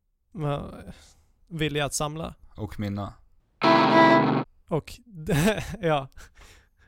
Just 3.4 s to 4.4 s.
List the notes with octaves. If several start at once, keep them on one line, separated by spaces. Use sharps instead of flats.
C3 D#3 A3 E4
E4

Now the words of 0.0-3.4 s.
vilja att samla. Och mina.